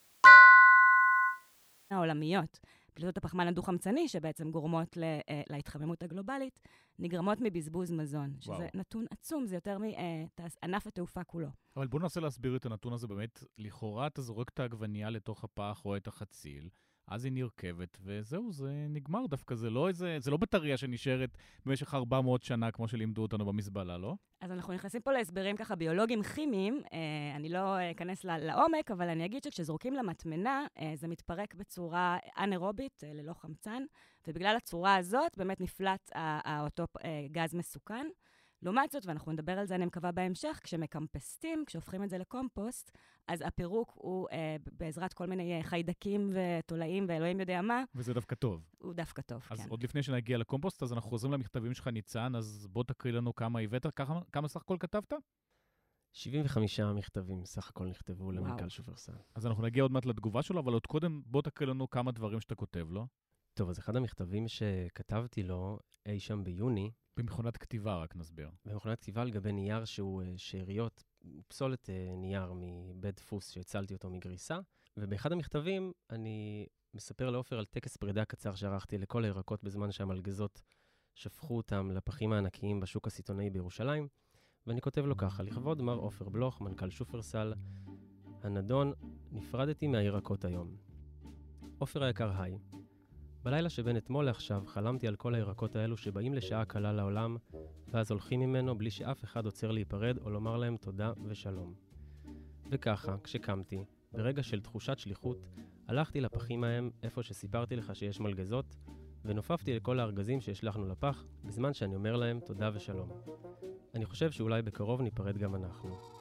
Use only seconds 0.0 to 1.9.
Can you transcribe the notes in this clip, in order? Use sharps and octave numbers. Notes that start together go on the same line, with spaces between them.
C6 F#6 B6